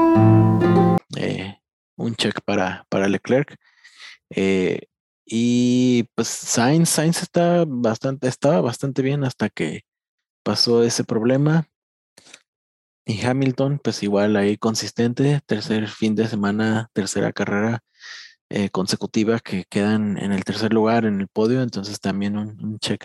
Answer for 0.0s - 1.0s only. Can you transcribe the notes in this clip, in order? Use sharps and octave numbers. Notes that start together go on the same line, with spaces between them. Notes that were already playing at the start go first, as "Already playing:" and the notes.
Already playing: E4
A2 F3
A2 F3 F4
G4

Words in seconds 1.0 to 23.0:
eh, un check para, para Leclerc. y pues Sainz, Sainz está bastante, estaba bastante bien hasta que pasó ese problema. Y Hamilton, pues igual ahí consistente, tercer fin de semana, tercera carrera eh, consecutiva que quedan en el tercer lugar en el podio, entonces también un, check